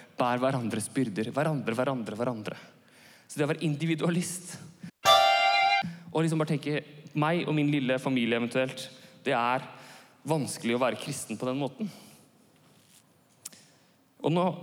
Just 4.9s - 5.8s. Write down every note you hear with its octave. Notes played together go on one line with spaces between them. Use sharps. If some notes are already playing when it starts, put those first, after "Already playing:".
D5 E5 F5 G5 D6